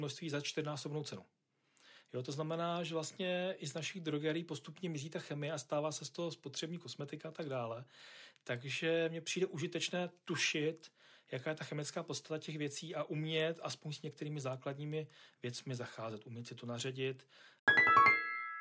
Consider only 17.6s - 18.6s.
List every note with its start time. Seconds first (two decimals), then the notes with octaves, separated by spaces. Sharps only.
17.68 G#6
17.77 B6
17.87 E6
17.97 C#6
18.06 C7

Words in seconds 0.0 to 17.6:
množství za čtyřnásobnou cenu. Jo, to znamená, že vlastně i z našich drogerií postupně mizí ta chemie a stává se z toho spotřební kosmetika a tak dále. Takže mně přijde užitečné tušit, jaká je ta chemická podstata těch věcí a umět aspoň s některými základními věcmi zacházet. Umět si to naředit,